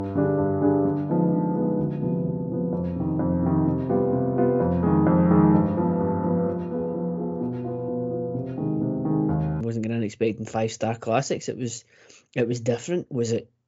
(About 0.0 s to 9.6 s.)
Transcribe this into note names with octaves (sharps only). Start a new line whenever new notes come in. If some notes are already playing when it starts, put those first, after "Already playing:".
Already playing: G2
D3 G3 D4 G#4
G2
D3 G3 D4 G#4
D3
F3 G#3 B3 D#4
D3
F3 G#3 B3 D#4
D2
C3 F3 B3
D2
C3 F3 B3
F2
C3 D#3
F2
C3 D#3
C3
G3 B3 F4
C3
G3 B3 F4
F2
D#3 G#3
F2
D#3 G#3
G2
F3 B3
G2
F3 B3
F3
B3 F4 G#4
F3
B3 F4 G#4
B2
B3 F4
B2
B3 F4
C3
D#3 G#3
C3
D#3 G#3
D#2